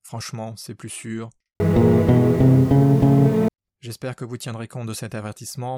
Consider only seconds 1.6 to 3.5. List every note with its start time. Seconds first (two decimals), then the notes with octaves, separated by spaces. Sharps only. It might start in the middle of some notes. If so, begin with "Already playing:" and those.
Already playing: G2 E3 G#3
1.76 A#2
2.09 B2
2.40 C3
2.71 A#2 C#3 F3 A3
3.02 C#3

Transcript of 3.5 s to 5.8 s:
J'espère que vous tiendrez compte de cet avertissement.